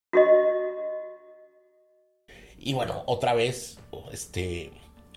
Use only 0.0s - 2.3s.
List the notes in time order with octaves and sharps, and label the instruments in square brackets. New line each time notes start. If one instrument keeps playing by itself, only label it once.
[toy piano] F#4 G4 D#5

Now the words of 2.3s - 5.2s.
Y bueno, otra vez, este,